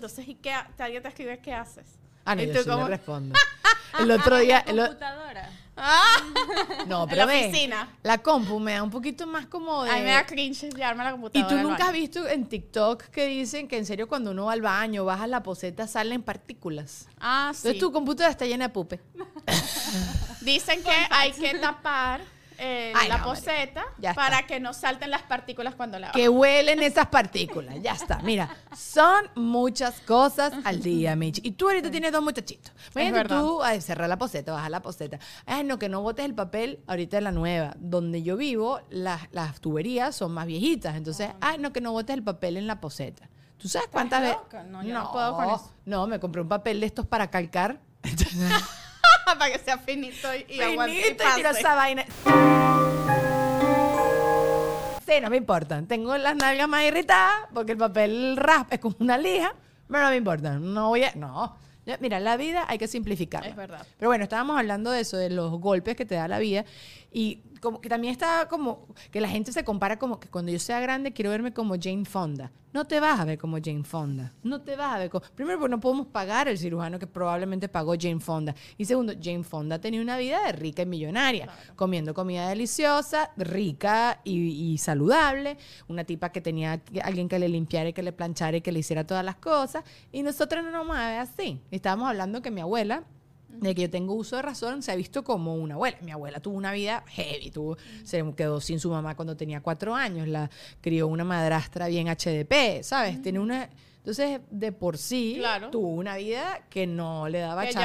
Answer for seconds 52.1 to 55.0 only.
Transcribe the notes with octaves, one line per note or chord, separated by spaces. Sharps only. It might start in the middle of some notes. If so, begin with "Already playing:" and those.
D#3 C4 D4 G4 D6
C3 C4 G#5
D4
D#3 C5 G#5